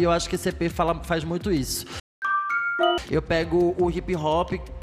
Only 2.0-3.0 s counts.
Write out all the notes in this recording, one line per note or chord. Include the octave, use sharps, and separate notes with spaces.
D6 G6
F6 C#7
F4 E5 F5 D#6 F#7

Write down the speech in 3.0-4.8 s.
Eu pego o hip hop